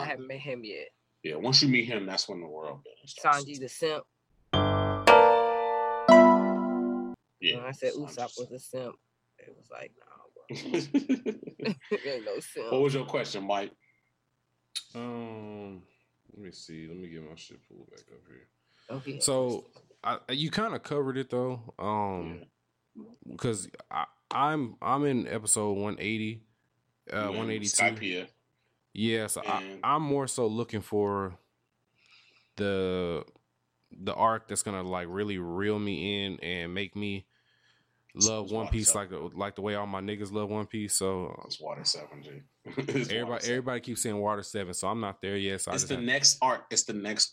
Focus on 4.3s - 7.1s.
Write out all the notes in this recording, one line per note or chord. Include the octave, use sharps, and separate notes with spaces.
G1 D6 G7
A#3 B4 D5 A5
G3 B3 F4 E5 B5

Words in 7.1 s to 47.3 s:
Yeah. when I said Sanji's- Usopp was a simp, it was like, no, bro. ain't no simp. what was your question, Mike? Um, let me see. Let me get my shit pulled back up here. Okay. So I, you kind of covered it though, um, because I, I'm I'm in episode 180, uh, You in 182. Skypiea. Yeah, so And- I, I'm more so looking for the the arc that's gonna like really reel me in and make me love One Piece Seven. like the like the way all my niggas love One Piece. So It's Water Seven, G. Water everybody Seven. everybody keeps saying Water Seven, so I'm not there yet. So It's the next arc. It's the next